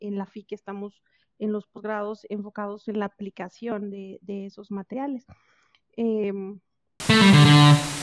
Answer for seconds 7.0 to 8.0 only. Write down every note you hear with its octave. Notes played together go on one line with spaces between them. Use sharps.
A3
G3
D3
D3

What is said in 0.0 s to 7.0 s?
la FIC estamos en los posgrados enfocados en la aplicación de, esos materiales. Em,